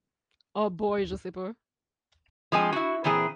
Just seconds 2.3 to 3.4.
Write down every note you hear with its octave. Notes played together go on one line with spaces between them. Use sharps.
F3 G#3 C4 G#5
E4 F#4
A#2 E3 C4 G#4